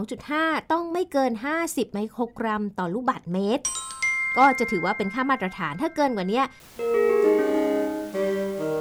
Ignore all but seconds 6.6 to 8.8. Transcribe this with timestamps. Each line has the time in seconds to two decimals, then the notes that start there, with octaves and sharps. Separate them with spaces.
6.79 A#3 A#4
6.94 G#4
7.09 G4
7.24 G#3 D#4
7.39 C#4
7.54 D#4
8.14 G3 G4
8.59 D#3